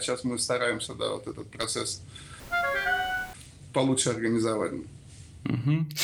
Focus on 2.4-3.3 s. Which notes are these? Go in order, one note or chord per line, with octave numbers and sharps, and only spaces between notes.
F5
C#5
G4
F#5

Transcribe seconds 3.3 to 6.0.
получше организовать. Угу.